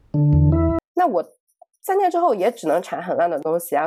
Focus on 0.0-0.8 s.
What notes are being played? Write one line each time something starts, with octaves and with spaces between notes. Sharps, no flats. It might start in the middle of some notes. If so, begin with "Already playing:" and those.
D3
E2
E4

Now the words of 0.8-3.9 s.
那我三天之后也只能产很烂的东西啊。